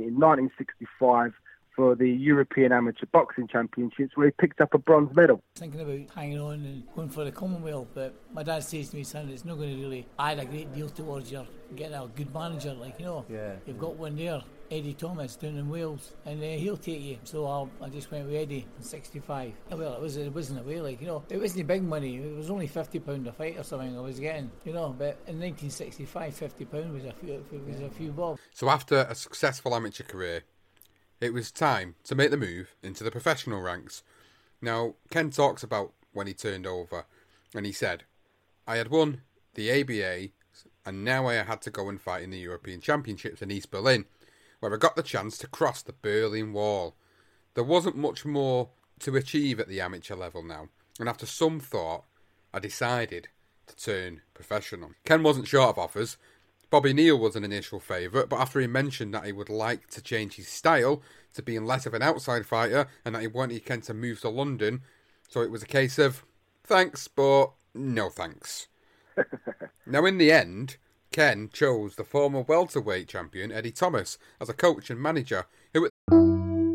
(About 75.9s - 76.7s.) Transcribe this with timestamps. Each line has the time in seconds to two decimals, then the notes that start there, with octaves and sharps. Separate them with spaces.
76.08 F#2 E4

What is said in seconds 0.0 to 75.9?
in 1965 for the European Amateur Boxing Championships, where he picked up a bronze medal. Thinking about hanging on and going for the Commonwealth, but my dad says to me, son, it's not going to really add a great deal towards your getting a good manager, like, you know. Yeah. You've got one there, Eddie Thomas, down in Wales, and uh, he'll take you. So I'll, I just went with Eddie in 65. Well, it, was, it wasn't a way, like, you know, it wasn't big money. It was only £50 a fight or something I was getting, you know, but in 1965, £50 was a few, was a few bob. So after a successful amateur career, it was time to make the move into the professional ranks. Now, Ken talks about when he turned over, and he said, I had won the ABA, and now I had to go and fight in the European Championships in East Berlin, where I got the chance to cross the Berlin Wall. There wasn't much more to achieve at the amateur level now, and after some thought, I decided to turn professional. Ken wasn't short of offers, Bobby Neal was an initial favourite, but after he mentioned that he would like to change his style to being less of an outside fighter and that he wanted Ken to move to London, so it was a case of thanks, but no thanks. now, in the end, Ken chose the former welterweight champion Eddie Thomas as a coach and manager, who at